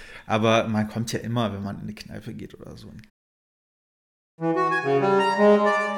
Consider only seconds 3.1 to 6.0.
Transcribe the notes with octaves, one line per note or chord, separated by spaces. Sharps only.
E3
F#4
G#5
C#3
G3
A#5
G#3
D5